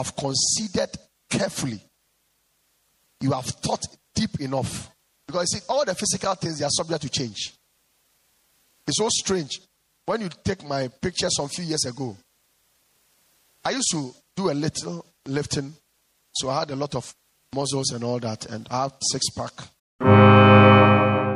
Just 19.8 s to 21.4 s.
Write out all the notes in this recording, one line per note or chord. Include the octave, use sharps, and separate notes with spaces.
G#2 C3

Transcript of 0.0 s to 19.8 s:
have considered carefully. You have thought deep enough. Because you see, all the physical things they are subject to change. It's so strange. When you take my picture some few years ago, I used to do a little lifting, so I had a lot of muscles and all that, and I have six pack.